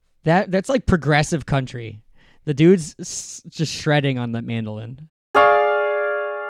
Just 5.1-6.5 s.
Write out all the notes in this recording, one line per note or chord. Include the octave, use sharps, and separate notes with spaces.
G#4 D5 F5 C#6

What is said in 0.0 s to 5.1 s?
that that's like progressive country. The dude's s- just shredding on the mandolin.